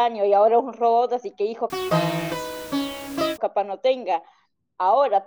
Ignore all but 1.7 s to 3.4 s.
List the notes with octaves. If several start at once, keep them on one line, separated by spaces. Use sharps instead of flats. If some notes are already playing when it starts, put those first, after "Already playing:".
F#4
D#3 E3 D#5
B4
C#4
E4 D#5